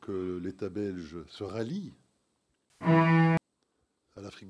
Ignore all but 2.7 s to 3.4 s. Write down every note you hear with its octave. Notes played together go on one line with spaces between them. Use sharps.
E3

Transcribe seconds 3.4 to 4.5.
à l'Afrique